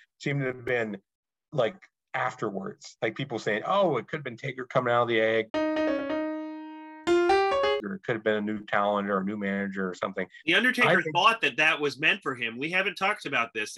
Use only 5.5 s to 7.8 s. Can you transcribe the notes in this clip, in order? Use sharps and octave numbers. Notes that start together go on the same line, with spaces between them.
D#4
D#4
C#4
C#4
D#4
F4
G4
C#5
G#4